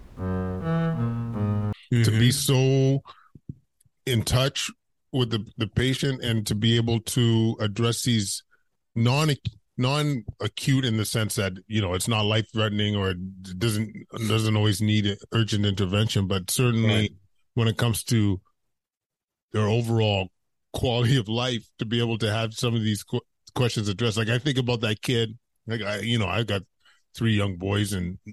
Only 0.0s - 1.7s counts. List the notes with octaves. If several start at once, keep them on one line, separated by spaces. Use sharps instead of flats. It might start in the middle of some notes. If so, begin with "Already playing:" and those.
F#2
E3
A#2
G#2